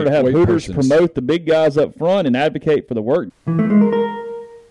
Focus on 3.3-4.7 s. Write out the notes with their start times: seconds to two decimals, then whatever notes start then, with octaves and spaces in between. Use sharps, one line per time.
3.48 E3
3.59 A3
3.70 G#3
3.81 A#4
3.92 A#4